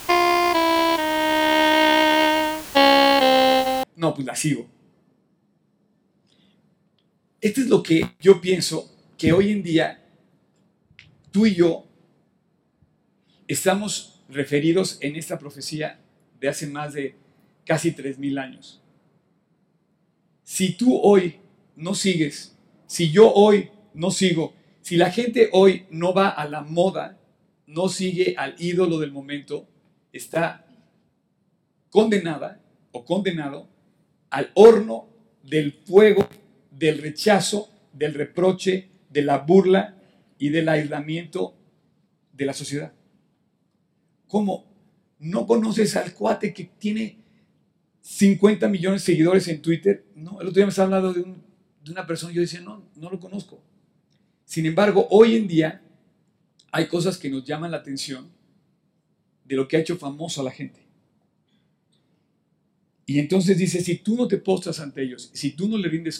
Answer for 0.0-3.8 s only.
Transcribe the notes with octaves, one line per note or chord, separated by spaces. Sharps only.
F4
E4
D#4
C#4
C4
C4